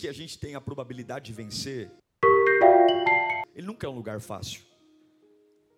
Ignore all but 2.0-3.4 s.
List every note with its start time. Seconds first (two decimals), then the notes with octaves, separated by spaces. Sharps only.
2.23 G4 A#4 C#6 B6
2.46 G6 A#6 C7
2.61 F4 F#4 D5 E5 F5 G5
2.89 F#7
3.06 A5 C7
3.30 C#7